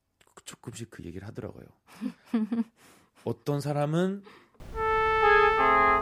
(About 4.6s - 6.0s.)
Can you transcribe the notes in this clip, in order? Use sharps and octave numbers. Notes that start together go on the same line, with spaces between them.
A4
G#4 G#5
A3 C4 G#4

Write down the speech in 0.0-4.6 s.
조금씩 그 얘기를 하더라고요. 어떤 사람은